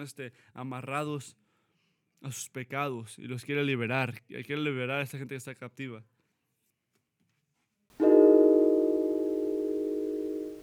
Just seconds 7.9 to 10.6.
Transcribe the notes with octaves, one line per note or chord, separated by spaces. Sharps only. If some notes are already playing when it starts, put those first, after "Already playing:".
D#4 E4 F#4 G#4 A#4 D#5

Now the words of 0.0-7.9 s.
este, amarrados a sus pecados y los quiere liberar, quiere liberar a esa gente que está captiva.